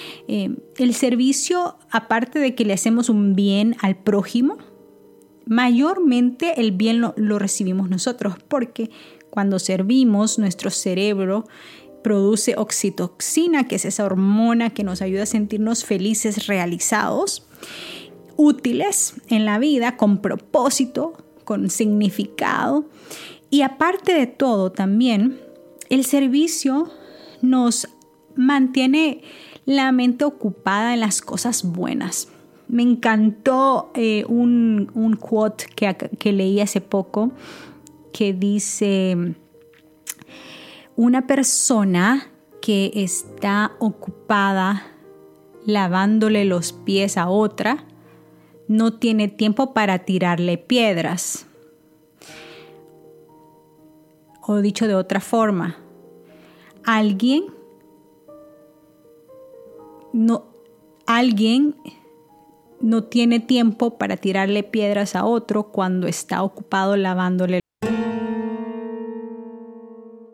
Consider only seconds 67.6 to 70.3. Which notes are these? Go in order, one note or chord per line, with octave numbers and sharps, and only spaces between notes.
A3 A#3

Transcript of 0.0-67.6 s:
eh, el servicio, aparte de que le hacemos un bien al prójimo, mayormente el bien lo, lo recibimos nosotros, porque cuando servimos, nuestro cerebro produce oxitoxina, que es esa hormona que nos ayuda a sentirnos felices, realizados, útiles en la vida, con propósito, con significado. Y aparte de todo, también el servicio nos mantiene la mente ocupada en las cosas buenas. Me encantó eh, un, un, quote que, que leí hace poco que dice, una persona que está ocupada lavándole los pies a otra, no tiene tiempo para tirarle piedras. O dicho de otra forma, alguien no alguien no tiene tiempo para tirarle piedras a otro cuando está ocupado lavándole